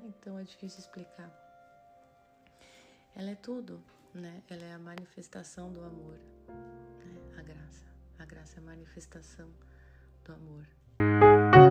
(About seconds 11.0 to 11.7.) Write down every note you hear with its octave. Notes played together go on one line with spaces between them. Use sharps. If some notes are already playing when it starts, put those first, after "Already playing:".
Already playing: G#2 G#3
G#4
C#3 F#4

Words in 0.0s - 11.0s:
Então é difícil explicar. Ela é tudo, né? Ela é a manifestação do amor, né? a graça. A graça é a manifestação do amor